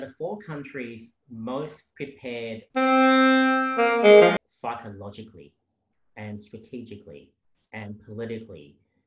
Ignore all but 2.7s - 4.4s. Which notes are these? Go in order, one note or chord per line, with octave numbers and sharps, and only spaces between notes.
C4
A#3
G#3
F3